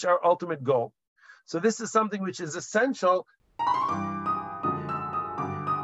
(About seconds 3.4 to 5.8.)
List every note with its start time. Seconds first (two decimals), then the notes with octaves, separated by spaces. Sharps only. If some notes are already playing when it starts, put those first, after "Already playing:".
3.59 A#5
3.67 B5
3.74 C6
3.81 C#6
3.89 G2 E3 G3 D6
4.26 D#6
4.63 F#2 D3 F3 G#3 D#6
4.89 E6
5.13 D#6
5.38 G2 D3 F#3 D6
5.67 D#6